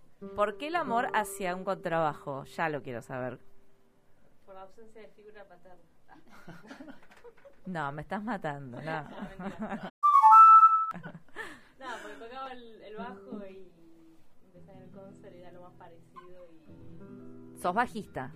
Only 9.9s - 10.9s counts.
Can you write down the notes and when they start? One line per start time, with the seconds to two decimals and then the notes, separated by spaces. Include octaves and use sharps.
10.03 D6
10.13 C#6
10.22 A5
10.31 E6